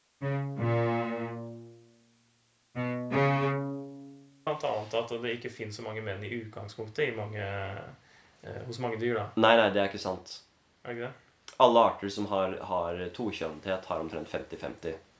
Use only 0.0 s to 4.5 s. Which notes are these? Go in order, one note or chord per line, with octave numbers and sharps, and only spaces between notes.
C#3
A#2
B2
C#3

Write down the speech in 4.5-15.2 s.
annet at det ikke finnes så mange menn i utgangspunktet i mange, uh, hos mange dyr. da. Nei, nei, det er ikke sant. Er ikke det? Alle arter som har, har tokjønnethet, har omtrent 50-50